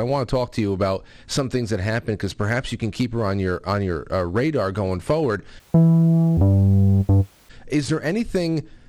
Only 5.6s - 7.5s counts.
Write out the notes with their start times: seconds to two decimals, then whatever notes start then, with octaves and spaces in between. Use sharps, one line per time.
5.74 E3
6.37 E2
6.41 G2
7.09 G2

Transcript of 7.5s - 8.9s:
Is there anything